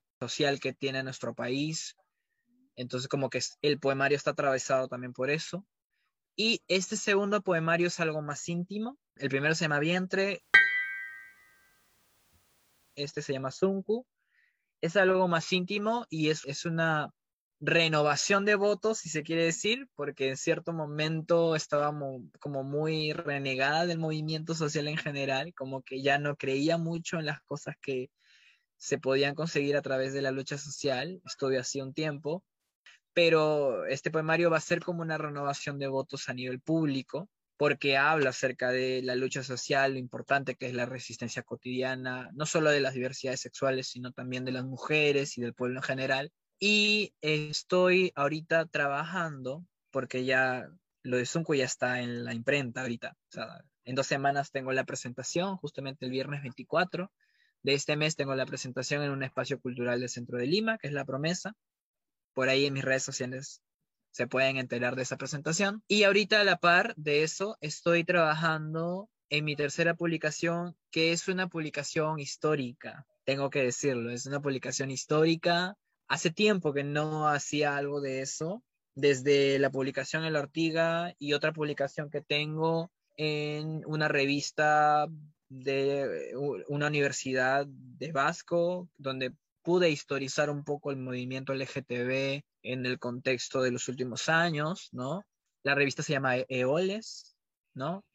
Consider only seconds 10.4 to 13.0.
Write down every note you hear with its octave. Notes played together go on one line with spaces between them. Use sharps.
G6 A#6 B6 C#7